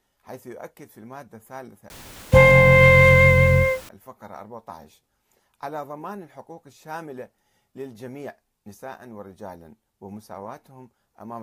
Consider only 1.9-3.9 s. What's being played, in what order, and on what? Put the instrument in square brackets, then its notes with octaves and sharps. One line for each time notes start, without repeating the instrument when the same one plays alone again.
[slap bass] F1 C#3 [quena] C5